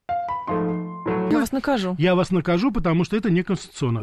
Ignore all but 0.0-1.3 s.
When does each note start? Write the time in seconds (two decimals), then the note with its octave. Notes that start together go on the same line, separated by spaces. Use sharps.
0.09 F5
0.29 B5
0.47 G#2 F3 A3 C6
1.06 A2 F#3 A3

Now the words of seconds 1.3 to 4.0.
Я вас накажу. Я вас накажу, потому что это неконституционно.